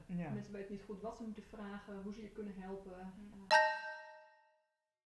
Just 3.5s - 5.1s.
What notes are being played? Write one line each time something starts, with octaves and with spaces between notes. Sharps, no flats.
D#5 A5 A#5 G6 A#6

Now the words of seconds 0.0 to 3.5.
Ja. Mensen weten niet goed wat ze moeten vragen, hoe ze je kunnen helpen.